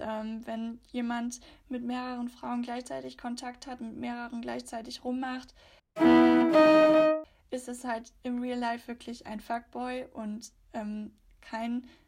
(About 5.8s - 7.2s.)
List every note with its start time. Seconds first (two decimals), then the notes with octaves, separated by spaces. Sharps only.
5.98 B3 E4
6.52 D#4 D#5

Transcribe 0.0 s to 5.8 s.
Ähm, wenn jemand mit mehreren Frauen gleichzeitig Kontakt hat, mit mehreren gleichzeitig rummacht,